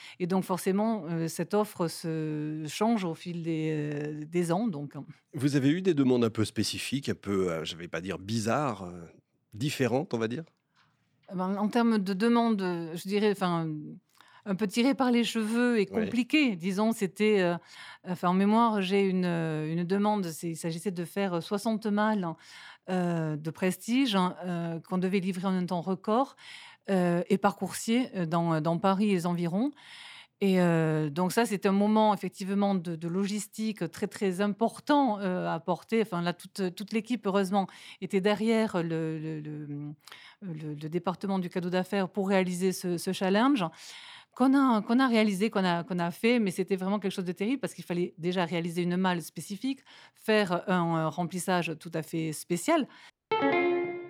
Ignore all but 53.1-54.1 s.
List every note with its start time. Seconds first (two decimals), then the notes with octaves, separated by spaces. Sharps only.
53.31 A4
53.42 C#4
53.52 F4